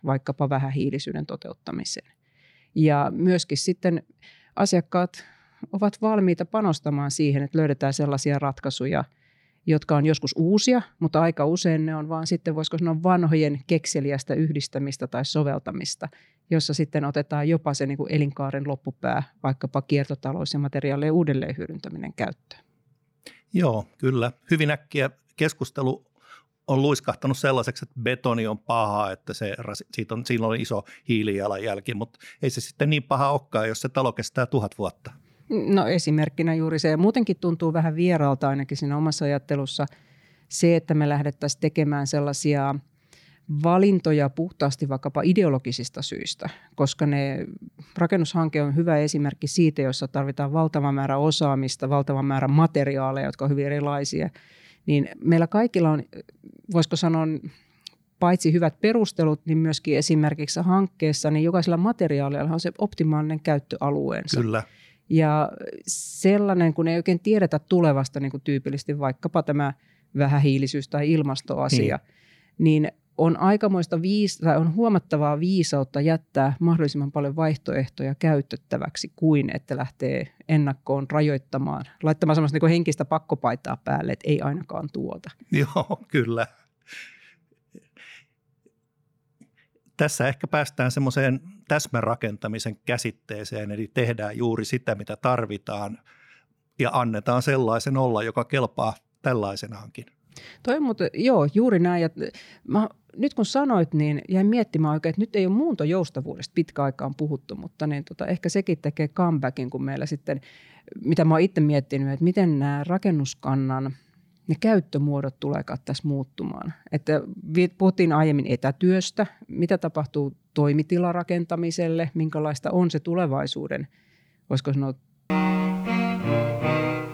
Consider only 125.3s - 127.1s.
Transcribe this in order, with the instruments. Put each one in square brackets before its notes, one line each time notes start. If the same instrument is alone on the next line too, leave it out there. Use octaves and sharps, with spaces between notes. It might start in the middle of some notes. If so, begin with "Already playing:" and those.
Already playing: [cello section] D#3 F#3
F#3 A#3
A#2 D3
B2 D#3